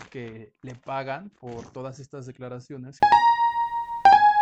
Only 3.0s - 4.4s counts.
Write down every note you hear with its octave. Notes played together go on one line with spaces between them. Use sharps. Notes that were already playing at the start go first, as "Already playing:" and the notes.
G#5
A#5
G5
G#5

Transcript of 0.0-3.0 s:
que le pagan por todas estas declaraciones